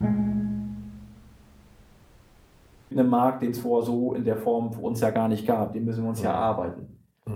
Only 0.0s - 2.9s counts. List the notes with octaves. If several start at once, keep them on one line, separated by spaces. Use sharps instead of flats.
C#2 A#2 G#3 A3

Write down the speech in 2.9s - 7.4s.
einem Markt, den es vorher so in der Form für uns ja gar nicht gab. Den müssen wir uns ja, ja arbeiten. Mhm.